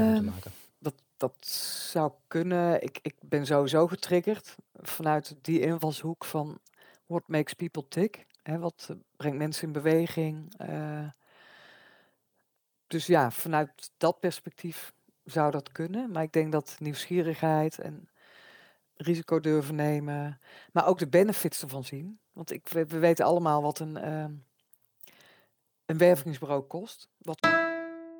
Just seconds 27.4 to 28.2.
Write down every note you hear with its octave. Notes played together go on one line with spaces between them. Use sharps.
E4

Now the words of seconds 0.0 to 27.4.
moeten Ehm, maken? Dat, dat zou kunnen. Ik, ik ben sowieso getriggerd vanuit die invalshoek van what makes people tick. Hè, wat brengt mensen in beweging. dus ja, vanuit dat perspectief zou dat kunnen. Maar ik denk dat nieuwsgierigheid en risico durven nemen, maar ook de benefits ervan zien. Want ik, we, we weten allemaal wat een, ehm, een wervingsbureau kost. Wat